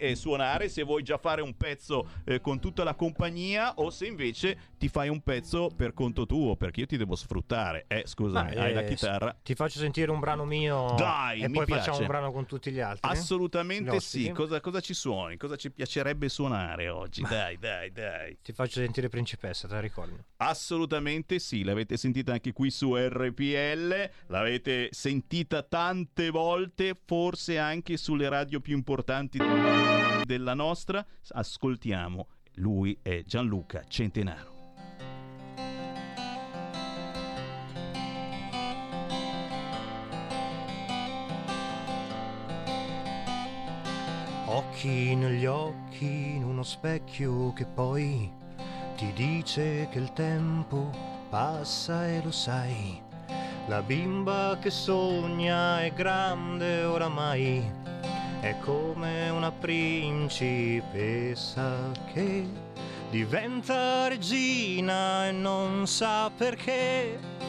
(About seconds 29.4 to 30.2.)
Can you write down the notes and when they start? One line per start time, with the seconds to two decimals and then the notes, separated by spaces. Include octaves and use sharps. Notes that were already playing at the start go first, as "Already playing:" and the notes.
Already playing: A#2 G#3 D4
29.65 D#5